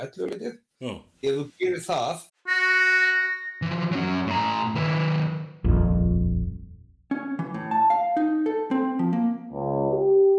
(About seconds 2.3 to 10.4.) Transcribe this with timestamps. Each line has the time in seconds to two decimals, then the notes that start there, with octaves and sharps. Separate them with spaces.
2.48 F#4 A#6
3.62 E3 F3
3.92 F#3 C#4
4.26 A2 A#5
4.75 D#3 B4
5.64 D#1 A#1 F2
7.11 C#4
7.39 E3
7.54 A2
7.71 A5
7.90 F5
8.17 D#4
8.46 A4
8.71 C4
8.99 F3
9.13 A#3
9.52 C#2
9.91 G4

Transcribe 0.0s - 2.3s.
ellu litið. Ef þú gerir það,